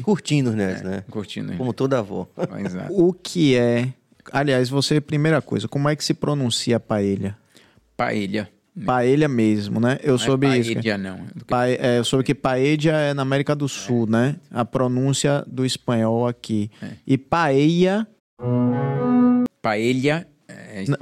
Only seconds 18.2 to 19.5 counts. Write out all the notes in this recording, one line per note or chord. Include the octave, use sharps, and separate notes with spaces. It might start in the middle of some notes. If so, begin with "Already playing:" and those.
B2
C#3
B3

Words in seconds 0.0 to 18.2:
Curtindo os netos, né? Curtindo. né? Como toda avó. Exato. O que é. Aliás, você, primeira coisa, como é que se pronuncia paella? Paella. Paella mesmo, né? Eu Não soube é isso. paella, não. Do que- Pa- é, eu soube que paella é na América do Sul, né? A pronúncia do espanhol aqui. E paella,